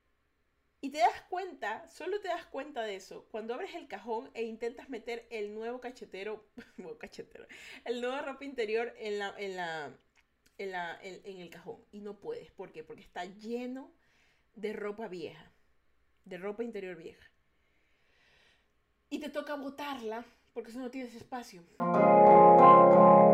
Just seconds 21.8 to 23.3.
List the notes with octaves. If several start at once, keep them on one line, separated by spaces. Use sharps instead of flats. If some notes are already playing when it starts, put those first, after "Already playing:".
Already playing: F3 A#3 F4 A#4
C#3 G#3 G#4
F3 G#3
C#3 C4 C5
F3 G#3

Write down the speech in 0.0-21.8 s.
Y te das cuenta, solo te das cuenta de eso cuando abres el cajón e intentas meter el nuevo cachetero, nuevo cachetero, el nuevo ropa interior en la, en la, en la, en el cajón. Y no puedes. ¿Por qué? Porque está lleno de ropa vieja, de ropa interior vieja y te toca botarla porque eso no tienes espacio.